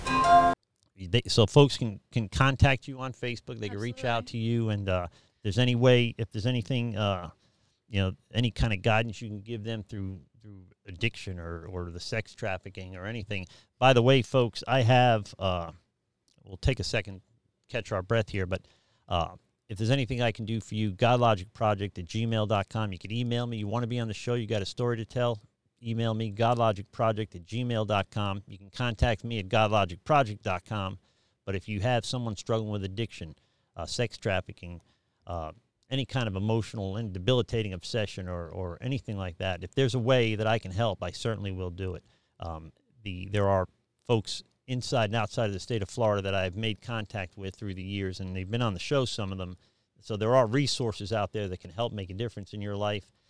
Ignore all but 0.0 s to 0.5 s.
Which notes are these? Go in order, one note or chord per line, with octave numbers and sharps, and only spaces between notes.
D3 F3 C4 B4
F5